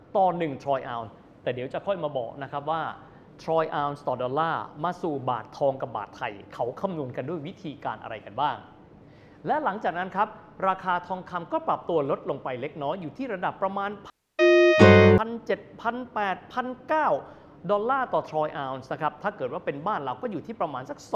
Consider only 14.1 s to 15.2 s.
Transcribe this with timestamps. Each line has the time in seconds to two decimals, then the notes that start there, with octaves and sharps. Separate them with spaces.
14.39 F4 D#5
14.79 G2 F#3 F#4 A4 C5